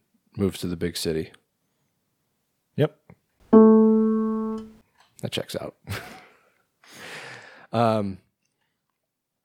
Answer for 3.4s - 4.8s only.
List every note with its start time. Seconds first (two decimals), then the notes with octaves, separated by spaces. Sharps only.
3.53 A3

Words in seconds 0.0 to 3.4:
moves to the big city. Yep.